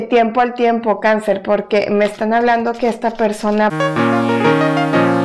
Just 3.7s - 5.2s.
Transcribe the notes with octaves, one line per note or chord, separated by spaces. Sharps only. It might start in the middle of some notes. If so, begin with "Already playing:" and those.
Already playing: D#3
C#5
A#2 A#3 C#4
F4
A#4
G#4
D#3 C#4 A#4
D#5
F5
A#2 F3 C#4 D#5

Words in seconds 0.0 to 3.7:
tiempo al tiempo, cáncer, porque me están hablando que esta persona